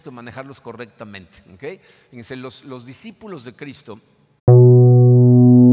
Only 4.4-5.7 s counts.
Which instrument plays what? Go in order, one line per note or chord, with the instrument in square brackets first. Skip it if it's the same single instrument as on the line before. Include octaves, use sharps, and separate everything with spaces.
[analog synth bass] B2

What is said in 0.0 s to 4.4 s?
que manejarlos correctamente. Fíjense, los, discípulos de Cristo